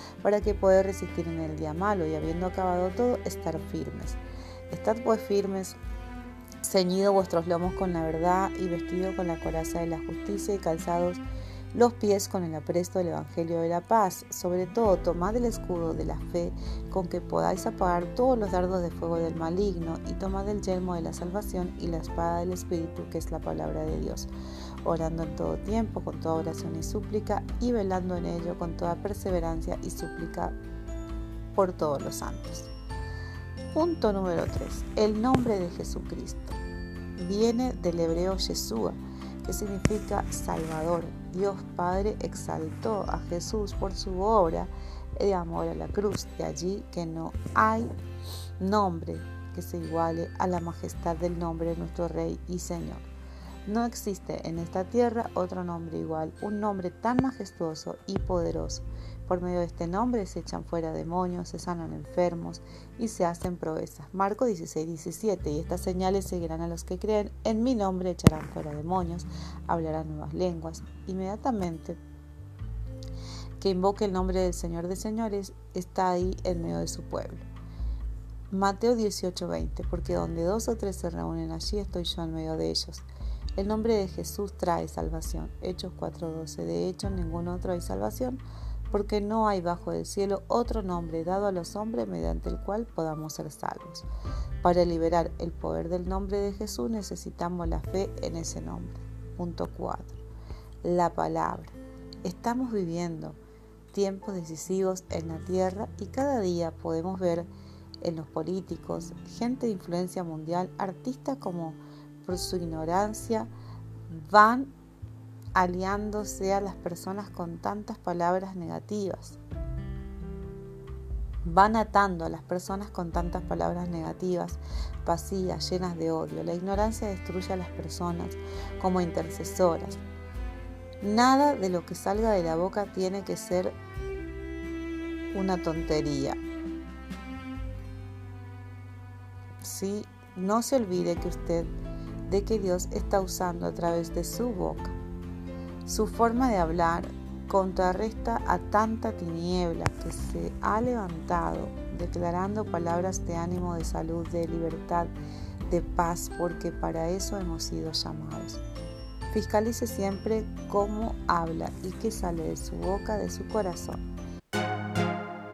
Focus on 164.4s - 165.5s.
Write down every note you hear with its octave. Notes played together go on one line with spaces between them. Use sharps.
G#2 F3 G#3 F#5
G#2 F3 G#3 F5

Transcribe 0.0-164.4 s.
para que podáis resistir en el día malo y habiendo acabado todo, estar firmes. Estad pues firmes ceñido vuestros lomos con la verdad y vestido con la coraza de la justicia y calzados los pies con el apresto del Evangelio de la paz. Sobre todo, tomad el escudo de la fe con que podáis apagar todos los dardos de fuego del maligno y tomad el yelmo de la salvación y la espada del Espíritu, que es la palabra de Dios, orando en todo tiempo, con toda oración y súplica, y velando en ello con toda perseverancia y súplica por todos los santos. Punto número 3. El nombre de Jesucristo. Viene del hebreo Yeshua, que significa Salvador. Dios Padre exaltó a Jesús por su obra de amor a la cruz. De allí que no hay nombre que se iguale a la majestad del nombre de nuestro Rey y Señor. No existe en esta tierra otro nombre igual, un nombre tan majestuoso y poderoso. Por medio de este nombre se echan fuera demonios, se sanan enfermos y se hacen proezas. Marco 16, 17. Y estas señales seguirán a los que creen. En mi nombre echarán fuera demonios, hablarán nuevas lenguas. Inmediatamente que invoque el nombre del Señor de señores está ahí en medio de su pueblo. Mateo 18, 20. Porque donde dos o tres se reúnen allí estoy yo en medio de ellos. El nombre de Jesús trae salvación. Hechos 4:12. De hecho, en ningún otro hay salvación, porque no hay bajo el cielo otro nombre dado a los hombres mediante el cual podamos ser salvos. Para liberar el poder del nombre de Jesús necesitamos la fe en ese nombre. Punto 4. La palabra. Estamos viviendo tiempos decisivos en la tierra y cada día podemos ver en los políticos, gente de influencia mundial, artistas como por su ignorancia, van aliándose a las personas con tantas palabras negativas. Van atando a las personas con tantas palabras negativas, vacías, llenas de odio. La ignorancia destruye a las personas como intercesoras. Nada de lo que salga de la boca tiene que ser una tontería. Sí, no se olvide que usted de que Dios está usando a través de su boca. Su forma de hablar contrarresta a tanta tiniebla que se ha levantado declarando palabras de ánimo, de salud, de libertad, de paz, porque para eso hemos sido llamados. Fiscalice siempre cómo habla y qué sale de su boca, de su corazón.